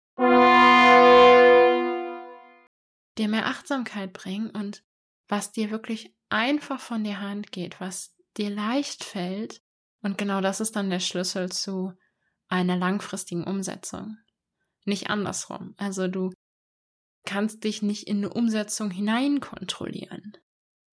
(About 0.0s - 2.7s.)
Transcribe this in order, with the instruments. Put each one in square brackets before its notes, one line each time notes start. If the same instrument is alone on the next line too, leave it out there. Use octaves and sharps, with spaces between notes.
[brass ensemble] B3 F4